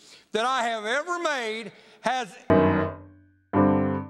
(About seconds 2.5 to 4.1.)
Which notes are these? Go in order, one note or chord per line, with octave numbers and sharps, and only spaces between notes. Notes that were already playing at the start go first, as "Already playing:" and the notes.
Already playing: G1 F#2 D#3
G2 D3 G3 C4